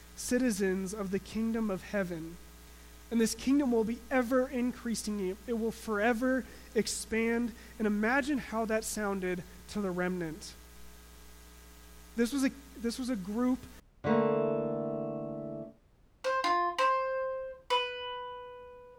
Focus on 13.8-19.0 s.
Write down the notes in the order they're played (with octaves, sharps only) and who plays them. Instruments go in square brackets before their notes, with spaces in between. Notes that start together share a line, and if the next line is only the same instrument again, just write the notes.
[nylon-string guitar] D3 E3 A3 A#3
[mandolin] C5
F4
C5
B4